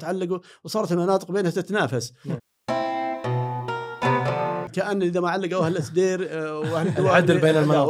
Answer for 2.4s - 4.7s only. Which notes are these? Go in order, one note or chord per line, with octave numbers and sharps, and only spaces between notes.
C4 E4
B2
A#4
C3 G#3 B3 B4
D3 F3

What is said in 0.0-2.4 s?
تعلقوا وصارت المناطق بينها تتنافس نعم.